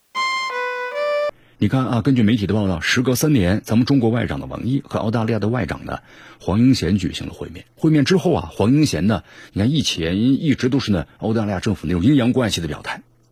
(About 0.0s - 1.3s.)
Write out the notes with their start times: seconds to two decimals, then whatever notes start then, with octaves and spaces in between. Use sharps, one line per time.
0.15 C6
0.53 B4
0.94 D5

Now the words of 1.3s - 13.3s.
你看啊，根据媒体的报道，时隔三年，咱们中国外长的王毅和澳大利亚的外长呢黄英贤举行了会面。会面之后啊，黄英贤呢，你看以前一直都是呢澳大利亚政府那种阴阳怪气的表态，